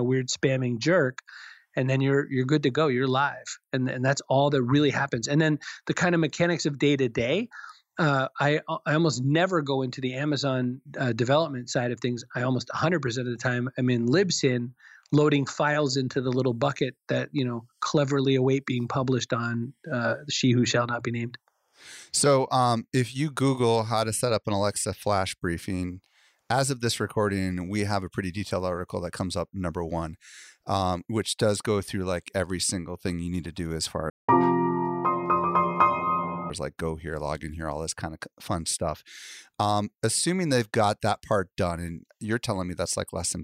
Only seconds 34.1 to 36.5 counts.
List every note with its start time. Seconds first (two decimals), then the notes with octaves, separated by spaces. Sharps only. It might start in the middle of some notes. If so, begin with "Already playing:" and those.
34.28 C3 F3 A#5 D6
35.05 C6 D#6
35.30 C6 D#6
35.44 D6
35.55 C6 D#6
35.80 C6 D#6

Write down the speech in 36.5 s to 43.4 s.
as like go here log in here all this kind of fun stuff. Um, assuming they've got that part done and you're telling me that's like less than